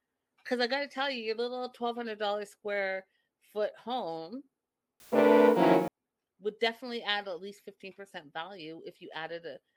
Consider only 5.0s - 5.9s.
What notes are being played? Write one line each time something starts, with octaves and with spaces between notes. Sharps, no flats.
C3 A3 D4 A#4 B4
D#3 F3 F#3 A#3 C#4 E4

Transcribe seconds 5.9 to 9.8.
would definitely add at least fifteen percent value if you added a,